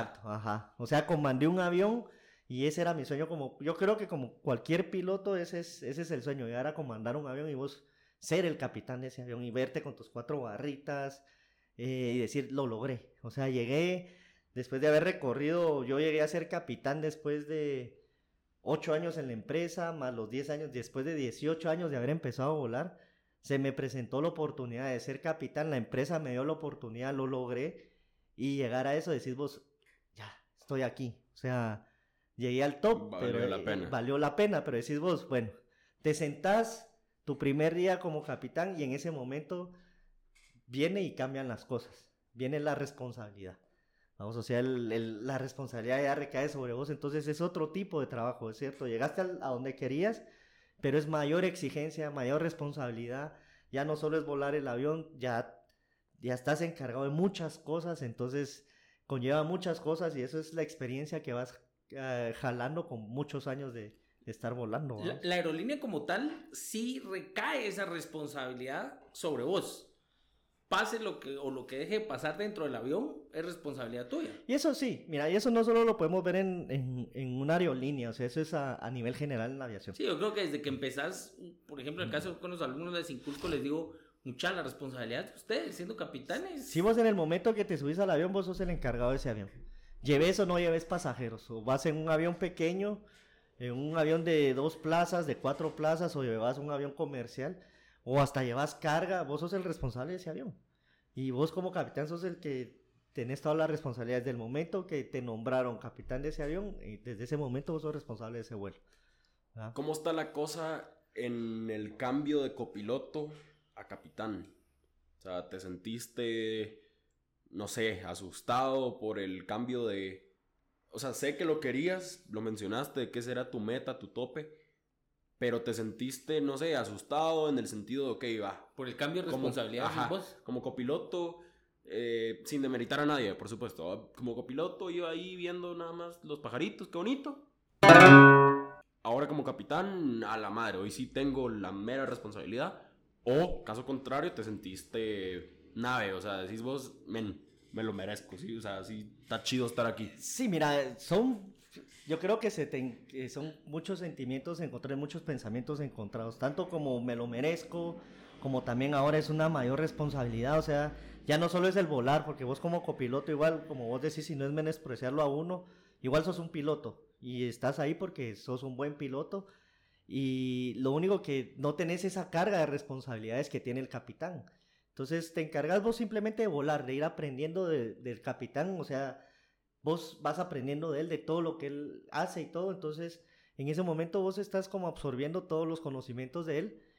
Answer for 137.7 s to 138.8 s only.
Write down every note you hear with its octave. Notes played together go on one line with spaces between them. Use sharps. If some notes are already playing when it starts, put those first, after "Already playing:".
G3
E3
F3
F#3
C#3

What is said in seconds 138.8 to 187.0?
Ahora como capitán, a la madre, hoy sí tengo la mera responsabilidad. O, caso contrario, te sentiste nave, o sea, decís vos, men, me lo merezco, sí, o sea, sí, está chido estar aquí. Sí, mira, son. Yo creo que, se te- que son muchos sentimientos encontrados, muchos pensamientos encontrados, tanto como me lo merezco, como también ahora es una mayor responsabilidad, o sea, ya no solo es el volar, porque vos como copiloto, igual, como vos decís, si no es menospreciarlo a uno, igual sos un piloto, y estás ahí porque sos un buen piloto, y lo único que no tenés esa carga de responsabilidades que tiene el capitán. Entonces te encargas vos simplemente de volar, de ir aprendiendo de- del capitán, o sea, vos vas aprendiendo de él, de todo lo que él hace y todo, entonces en ese momento vos estás como absorbiendo todos los conocimientos de él